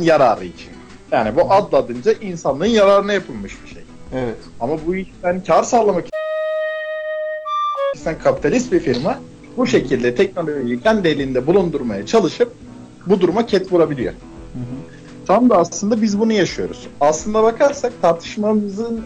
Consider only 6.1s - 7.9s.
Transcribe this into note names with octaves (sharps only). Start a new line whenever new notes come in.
D#5
D6
C#5